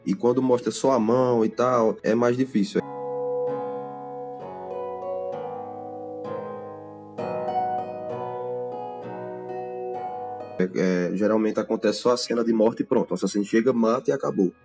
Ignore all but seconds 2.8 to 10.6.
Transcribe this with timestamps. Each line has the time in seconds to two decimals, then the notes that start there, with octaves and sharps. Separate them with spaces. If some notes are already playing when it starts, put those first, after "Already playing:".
Already playing: C#3 G#3 B3 B4
3.47 C#3 G#3 B3
4.40 F#2 F#3 B3 G#4
4.70 B4
5.02 C#5
5.32 G#2 D#3 B3
6.24 G#2 D#3 G#3
7.18 G#2 D#3 F#3 B3 D#5
7.48 F#5
7.78 D#5
8.09 B2 F#3 B3 B4
8.72 G#4
9.01 B2 F#3 B3 D#4
9.49 F#4
9.94 G#2 D#3 G#3 B3 F#5
10.40 D#5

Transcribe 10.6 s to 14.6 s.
É, é, geralmente acontece só a cena de morte e pronto. O assassino chega, mata e acabou.